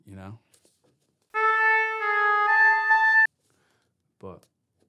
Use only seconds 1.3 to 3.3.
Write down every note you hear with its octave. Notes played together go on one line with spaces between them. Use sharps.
A4
G#4
A5
A5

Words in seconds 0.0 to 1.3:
You know.